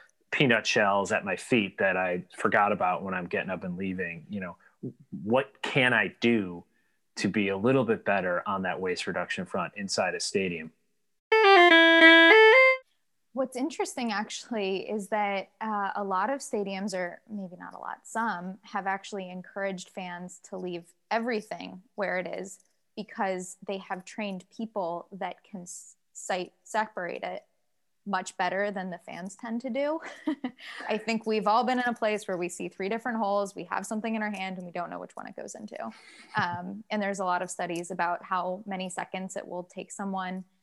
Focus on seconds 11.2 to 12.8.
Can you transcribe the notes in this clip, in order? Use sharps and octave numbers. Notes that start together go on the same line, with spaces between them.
A4
G4
F4
E4
E4
A4
C5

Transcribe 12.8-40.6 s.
What's interesting actually is that uh, a lot of stadiums, or maybe not a lot, some have actually encouraged fans to leave everything where it is because they have trained people that can site separate it much better than the fans tend to do. I think we've all been in a place where we see three different holes, we have something in our hand, and we don't know which one it goes into. Um, and there's a lot of studies about how many seconds it will take someone